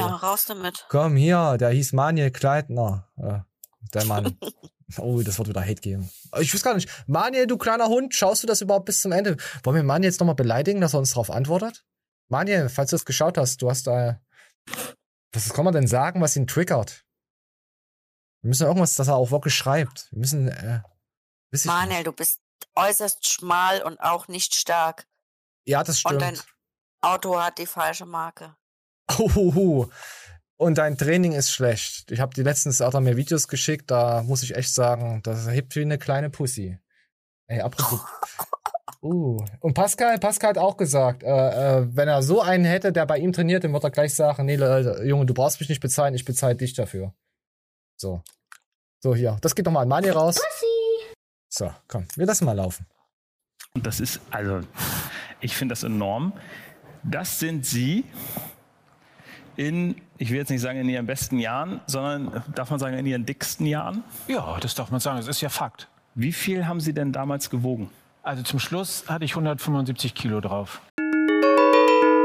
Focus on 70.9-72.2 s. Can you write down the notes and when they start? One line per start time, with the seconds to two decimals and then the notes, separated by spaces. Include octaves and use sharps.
70.98 D#4
71.13 D#4
71.28 G#4
71.42 D#4 C#5 C#6
71.57 D#4 B4 B5
71.73 A4 B4 B5
71.88 A4 B4 B5
72.02 D#4